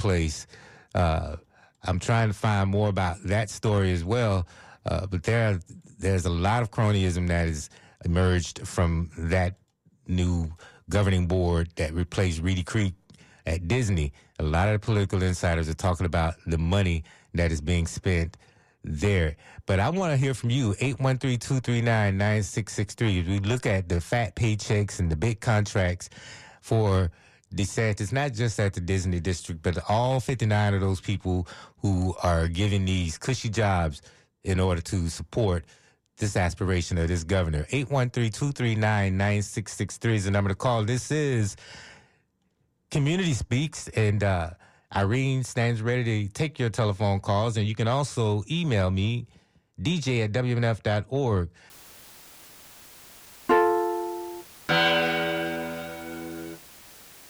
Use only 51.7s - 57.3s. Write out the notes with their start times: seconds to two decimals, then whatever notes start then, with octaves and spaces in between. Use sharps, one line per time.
53.49 F4 A4
54.69 E2 B3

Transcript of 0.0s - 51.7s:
place. Uh, I'm trying to find more about that story as well. Uh, but there, there's a lot of cronyism that has emerged from that new governing board that replaced Reedy Creek at Disney. A lot of the political insiders are talking about the money that is being spent there. But I want to hear from you, 813-239-9663. As we look at the fat paychecks and the big contracts for DeSantis, not just at the Disney district, but all 59 of those people who are giving these cushy jobs in order to support this aspiration of this governor. 813-239-9663 is the number to call. This is Community Speaks, and uh, Irene stands ready to take your telephone calls, and you can also email me, dj at wmnf.org,